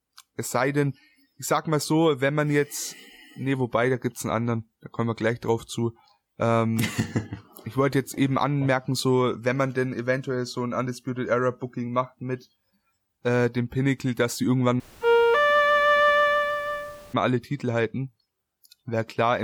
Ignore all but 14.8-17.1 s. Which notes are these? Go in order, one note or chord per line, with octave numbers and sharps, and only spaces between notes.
A#4
D5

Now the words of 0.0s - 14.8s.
Es sei denn, ich sag mal so, wenn man jetzt, nee, wobei, da gibt's einen anderen, da kommen wir gleich drauf zu. Ähm, ich wollte jetzt eben anmerken, so, wenn man denn eventuell so ein Undisputed Era Booking macht mit äh, dem Pinnacle, dass sie irgendwann